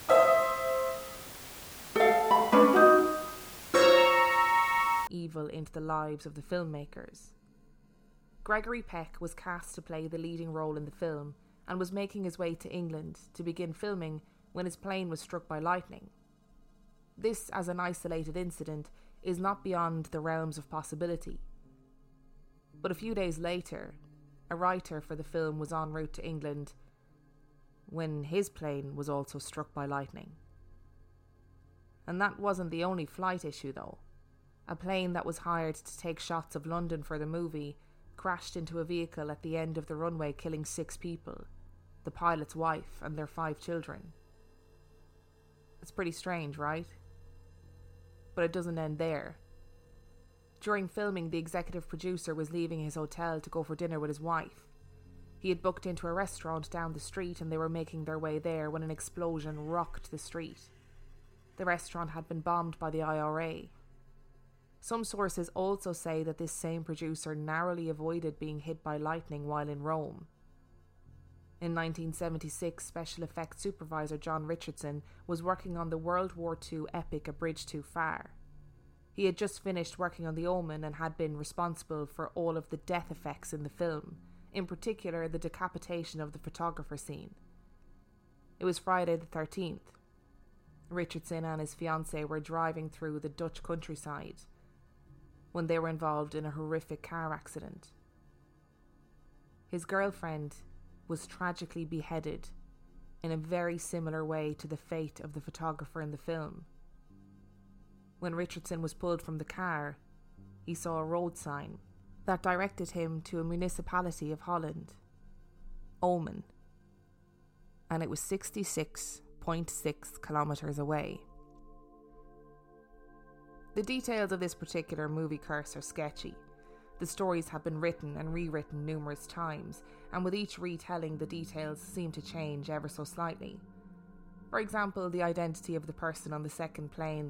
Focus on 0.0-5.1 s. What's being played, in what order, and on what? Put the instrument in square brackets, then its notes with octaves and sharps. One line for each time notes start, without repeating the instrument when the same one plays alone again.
[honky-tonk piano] C5 E5 D#6
[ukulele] A4 F5
B5
C#4 D4 B4
D#4 F#4
[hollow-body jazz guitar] F4 C5 C#5 [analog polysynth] A#5 C#6 E6